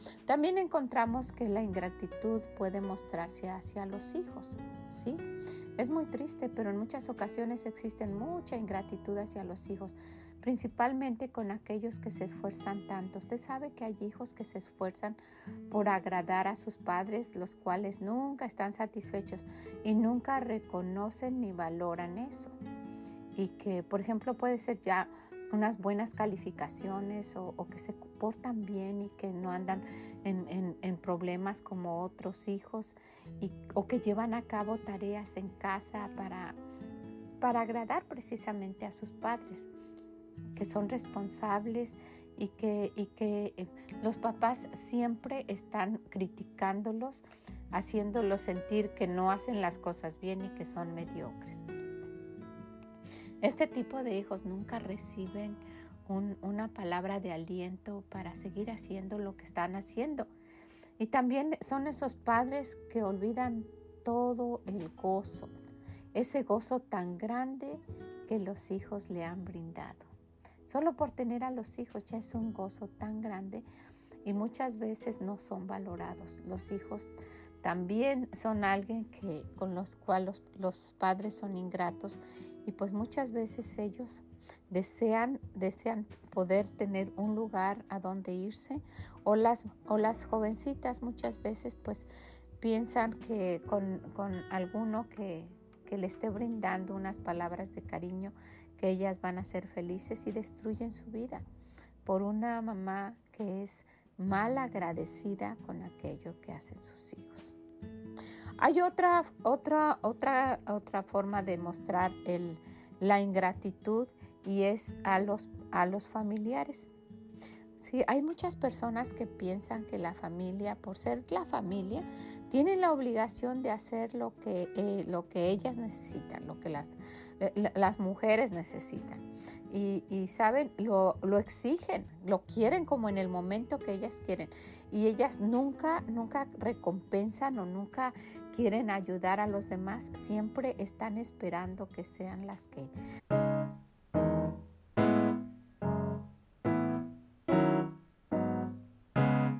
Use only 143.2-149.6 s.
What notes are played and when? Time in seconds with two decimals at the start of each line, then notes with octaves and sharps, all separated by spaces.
143.30 C#3 G#3 D#4
144.14 E2 D#3 G#3 D#4
144.97 A2 G#3 B3 E4
145.82 F#2 C#3 G#3
146.65 A2 E3 B3 E4
147.48 D#3 F#3 C#4 E4
148.31 G#2 F#3 B3 D#4
149.16 C#3 G#3 B3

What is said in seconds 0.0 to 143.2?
También encontramos que la ingratitud puede mostrarse hacia los hijos, ¿sí? Es muy triste, pero en muchas ocasiones existen mucha ingratitud hacia los hijos, principalmente con aquellos que se esfuerzan tanto. Usted sabe que hay hijos que se esfuerzan por agradar a sus padres, los cuales nunca están satisfechos y nunca reconocen ni valoran eso. Y que, por ejemplo, puede ser ya unas buenas calificaciones o, que se portan bien y que no andan en, problemas como otros hijos y, o que llevan a cabo tareas en casa para, para agradar precisamente a sus padres, que son responsables y que, y que eh, los papás siempre están criticándolos, haciéndolos sentir que no hacen las cosas bien y que son mediocres. Este tipo de hijos nunca reciben una palabra de aliento para seguir haciendo lo que están haciendo. Y también son esos padres que olvidan todo el gozo, ese gozo tan grande que los hijos le han brindado. Solo por tener a los hijos ya es un gozo tan grande y muchas veces no son valorados. Los hijos también son alguien que con los cuales los, padres son ingratos y pues muchas veces ellos desean, desean poder tener un lugar a donde irse o las, o las jovencitas muchas veces pues piensan que con, con alguno que, que le esté brindando unas palabras de cariño que ellas van a ser felices y destruyen su vida por una mamá que es mal agradecida con aquello que hacen sus hijos. Hay otra, otra, otra, otra forma de mostrar el, la ingratitud y es a los, a los familiares. Sí, hay muchas personas que piensan que la familia, por ser la familia, tiene la obligación de hacer lo que, eh, lo que ellas necesitan, lo que las, eh, las mujeres necesitan. Y, saben, lo, lo, exigen, lo quieren como en el momento que ellas quieren. Y ellas nunca, nunca recompensan o nunca quieren ayudar a los demás, siempre están esperando que sean las que,